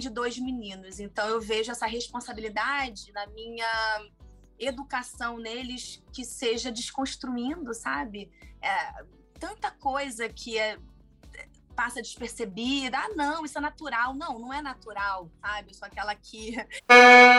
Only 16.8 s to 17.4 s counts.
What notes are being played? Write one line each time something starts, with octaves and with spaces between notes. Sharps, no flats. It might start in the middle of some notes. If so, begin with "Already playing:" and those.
B3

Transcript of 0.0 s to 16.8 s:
de dois meninos, então eu vejo essa responsabilidade na minha educação neles que seja desconstruindo, sabe? É, tanta coisa que é, passa despercebida. Ah, não, isso é natural. Não, não é natural, sabe? Eu sou aquela que,